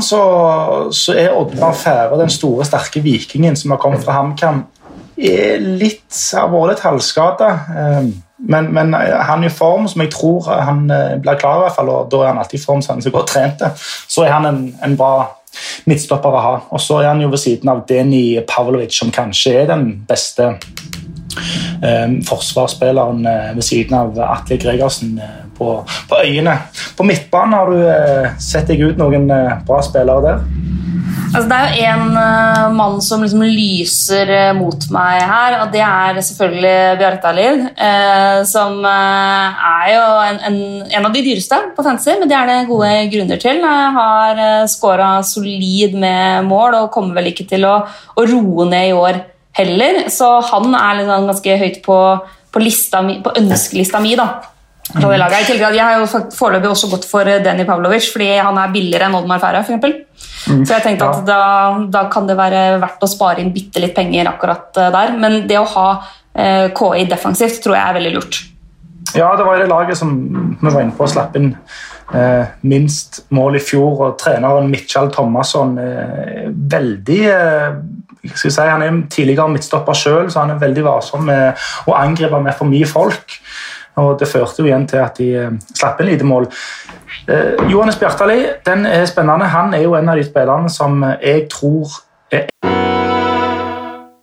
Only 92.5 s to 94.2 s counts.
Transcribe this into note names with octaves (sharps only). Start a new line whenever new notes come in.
F#2 B3 E4